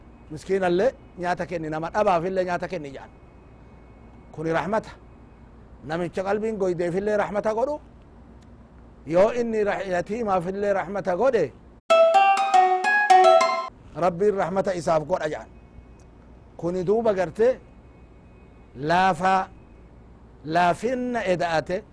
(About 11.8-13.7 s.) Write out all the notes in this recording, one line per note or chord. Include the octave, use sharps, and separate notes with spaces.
E5
G4
D#6
F#4
G#5
F#4
E5
C6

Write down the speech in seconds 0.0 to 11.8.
miskiinallee nyaata kenni nama dhabaafillee nyaata kenni jedhan kuni rahmata namicha qalbiin goydeefillee rahmata godhu yoo inni yatiimaafillee rahmata godhe